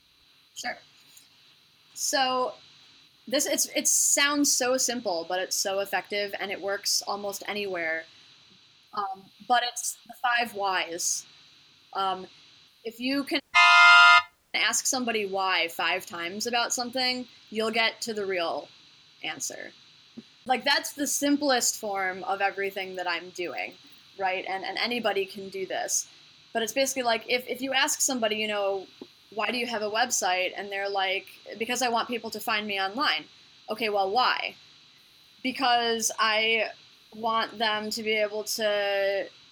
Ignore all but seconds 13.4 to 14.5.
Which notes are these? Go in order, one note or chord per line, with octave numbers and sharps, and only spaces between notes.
F5 A5 B5 C6 D#6 F6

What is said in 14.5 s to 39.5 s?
ask somebody why five times about something, you'll get to the real answer. Like that's the simplest form of everything that I'm doing, right? And and anybody can do this. But it's basically like if, if you ask somebody, you know, why do you have a website? And they're like, because I want people to find me online. Okay, well, why? Because I want them to be able to